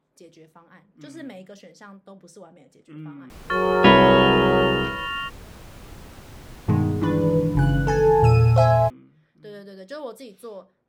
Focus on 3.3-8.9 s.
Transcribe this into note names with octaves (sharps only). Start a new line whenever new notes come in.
F#3 G#4 A#4 C#6 F6 A6
C2 B4 C#5 F6 A#6 F7
G2 B2 D#3 G#3
D#3 E3 D4 B4
G1 C#3 F#6
A4 G#5 A5
E2 A#2 E6 D#7
C5 E5 G#5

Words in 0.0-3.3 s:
解决方案就是每一个选项都不是完美的解决方案。